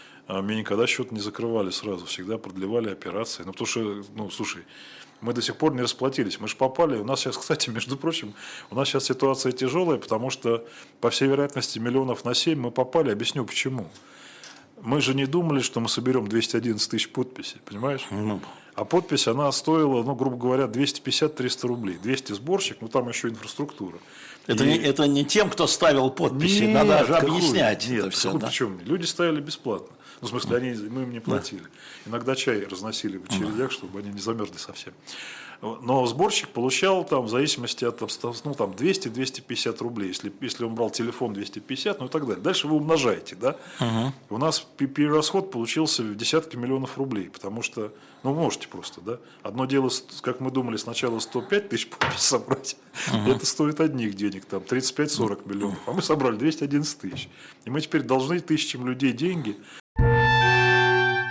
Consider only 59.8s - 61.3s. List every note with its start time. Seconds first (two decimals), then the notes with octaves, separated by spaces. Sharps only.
59.99 B2 A#4 A5
60.41 F#4 G5